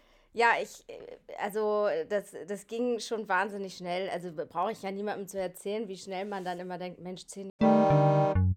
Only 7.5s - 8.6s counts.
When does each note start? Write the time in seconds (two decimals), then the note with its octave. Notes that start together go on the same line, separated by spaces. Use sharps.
7.61 D#3 G3 A3
7.90 D3
8.35 F#2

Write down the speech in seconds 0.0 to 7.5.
ja, ich, äh, also das, das ging schon wahnsinnig schnell. Also brauche ich ja niemandem zu erzählen, wie schnell man dann immer denkt, Mensch, zehn